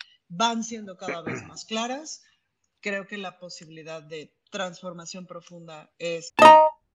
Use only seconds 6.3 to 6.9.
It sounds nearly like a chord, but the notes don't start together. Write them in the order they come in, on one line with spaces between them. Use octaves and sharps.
A5 D#5 A#5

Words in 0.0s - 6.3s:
van siendo cada vez más claras. Creo que la posibilidad de transformación profunda es